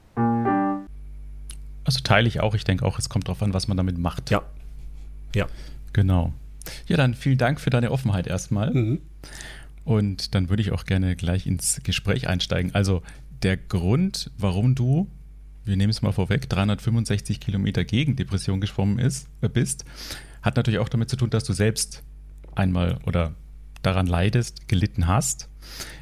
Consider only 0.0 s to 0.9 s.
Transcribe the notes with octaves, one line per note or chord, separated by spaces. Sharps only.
A#2
G3 D4 G4